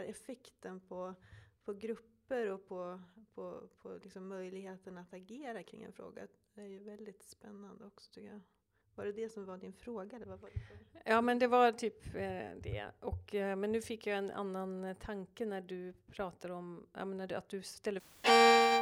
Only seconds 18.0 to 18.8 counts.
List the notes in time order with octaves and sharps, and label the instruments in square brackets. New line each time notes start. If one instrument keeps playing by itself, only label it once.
[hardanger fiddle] A#3 G5